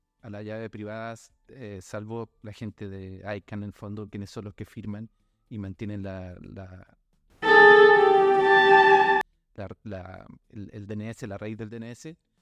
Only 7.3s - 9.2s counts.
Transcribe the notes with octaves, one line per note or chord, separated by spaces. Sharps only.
G#4 A4
G4
G4 A5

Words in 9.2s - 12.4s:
la- la- el, el DNS, la raíz del DNS.